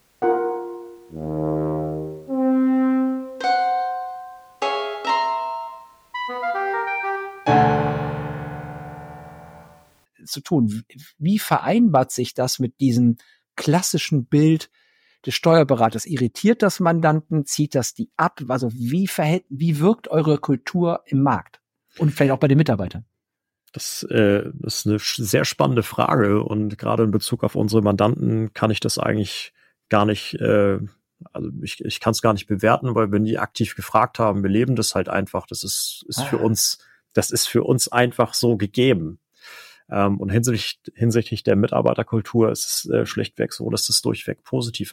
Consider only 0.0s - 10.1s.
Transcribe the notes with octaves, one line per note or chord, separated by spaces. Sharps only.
F4 A#4 F#5
D#2
C4
C5 F#5
G#4 C#5 E5 F5
E5 A#5 C6
B5
B3
F5
G4
A#4
G5
G4
E1 D2 D3 A3 D4 G#5